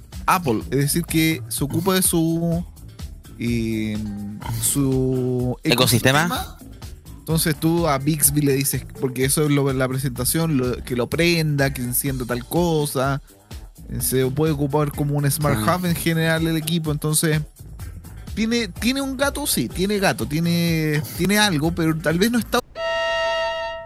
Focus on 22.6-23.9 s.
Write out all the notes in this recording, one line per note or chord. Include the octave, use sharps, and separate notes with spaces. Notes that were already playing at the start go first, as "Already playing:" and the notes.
E5 A#5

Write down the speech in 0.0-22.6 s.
Apple, es decir, que se ocupa de su eh, su ¿Ecosistema? Entonces tú a Bixby le dices, porque eso es lo la presentación, lo- que lo prenda, que encienda tal cosa. Eh, Se puede ocupar como un Smart Ah. Hub en general el equipo, entonces tiene, tiene un gato, sí, tiene gato, tiene, tiene algo, pero tal vez no está